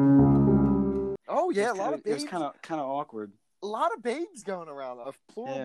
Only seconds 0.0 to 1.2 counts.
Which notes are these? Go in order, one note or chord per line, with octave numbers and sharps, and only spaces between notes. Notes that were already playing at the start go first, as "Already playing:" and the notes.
Already playing: C#3
C#2
G3